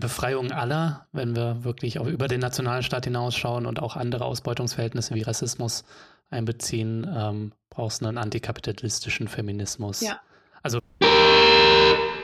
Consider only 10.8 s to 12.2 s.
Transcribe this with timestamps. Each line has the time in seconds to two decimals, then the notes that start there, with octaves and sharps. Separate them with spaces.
11.02 G4 A#4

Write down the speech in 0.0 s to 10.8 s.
Befreiung aller, wenn wir wirklich auch über den Nationalstaat hinausschauen und auch andere Ausbeutungsverhältnisse wie Rassismus einbeziehen, ähm, brauchst du einen antikapitalistischen Feminismus. Ja. Also